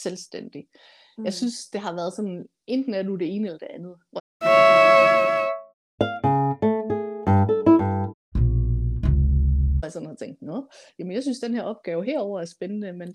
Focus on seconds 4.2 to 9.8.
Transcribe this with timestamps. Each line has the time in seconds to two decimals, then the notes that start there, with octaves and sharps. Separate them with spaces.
4.43 C#5 E5
6.01 F5
6.24 C#3
6.62 A3
6.90 G#4
7.27 G2
7.49 A4
7.66 E4
7.79 G2
8.35 A#1 B2
9.03 F1 C#2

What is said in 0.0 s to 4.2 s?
selvstændig? Mm. Jeg synes, det har været sådan, enten er du det ene eller det andet, hvor